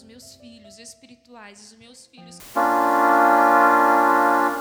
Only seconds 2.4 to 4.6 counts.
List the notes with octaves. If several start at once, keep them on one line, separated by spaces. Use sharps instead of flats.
A#3 C#4 D4 F4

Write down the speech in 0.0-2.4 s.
meus filhos espirituais e os meus filhos